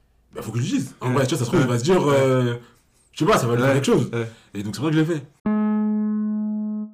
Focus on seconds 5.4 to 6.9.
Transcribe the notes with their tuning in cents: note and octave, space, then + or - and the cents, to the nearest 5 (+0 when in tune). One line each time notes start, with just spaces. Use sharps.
G#3 +40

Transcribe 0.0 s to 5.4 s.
bah faut que je le dise. En vrai, tu vois, ça se trouve, il va se dire, euh, je sais pas, ça va lui Ouais. quelque chose. Ouais. Et donc c'est vrai que je l'ai fait.